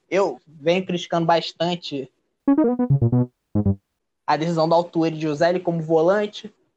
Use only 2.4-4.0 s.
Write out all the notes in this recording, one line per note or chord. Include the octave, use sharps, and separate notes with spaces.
C#4
D#4
A#3
B3
B3
C#3
A#2
B2
G#2
G2